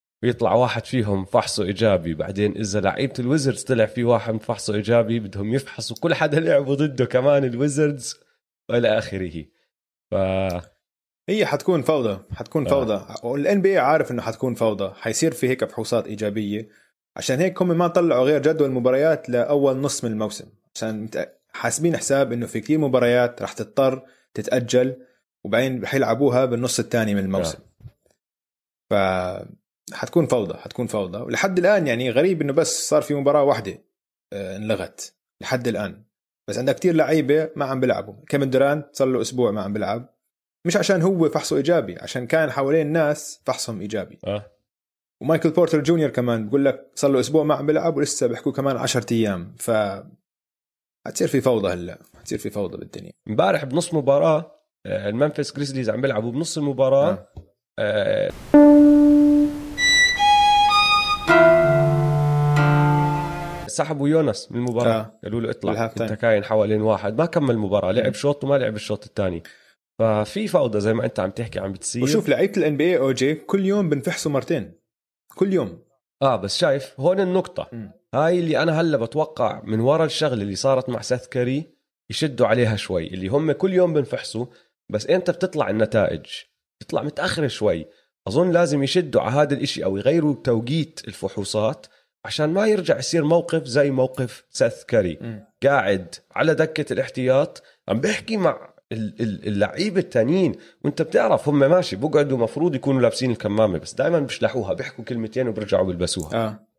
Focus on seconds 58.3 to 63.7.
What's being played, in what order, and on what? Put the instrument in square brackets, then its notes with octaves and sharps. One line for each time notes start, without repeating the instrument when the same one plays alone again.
[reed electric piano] D4
[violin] B6
G#5
D#6
[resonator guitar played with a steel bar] E2 F4 E5 [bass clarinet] E4
[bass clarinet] D3
[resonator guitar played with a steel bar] F3 D4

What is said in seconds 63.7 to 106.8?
سحبوا يوناس من المباراة. آه. قالوا له اطلع انت كاين حوالين واحد. ما كمل المباراه لعب شوط وما لعب الشوط الثاني. ففي فوضى زي ما انت عم تحكي عم بتصير. وشوف لعيبة ال NBA كل يوم بنفحصوا مرتين. كل يوم. آه بس شايف هون النقطة. م. هاي اللي أنا هلأ بتوقع من وراء الشغلة اللي صارت مع سيث كاري يشدوا عليها شوي اللي هم كل يوم بنفحصوا بس انت بتطلع النتائج؟ بتطلع متأخرة شوي. أظن لازم يشدوا على هذا الإشي أو يغيروا توقيت الفحوصات عشان ما يرجع يصير موقف زي موقف سيث كاري. م. قاعد على دكة الاحتياط عم بيحكي مع ال- ال- اللعيبة التانيين وأنت بتعرف هم ماشي بقعدوا مفروض يكونوا لابسين الكمامة بس دائما بيشلحوها بيحكوا كلمتين وبرجعوا بيلبسوها. آه.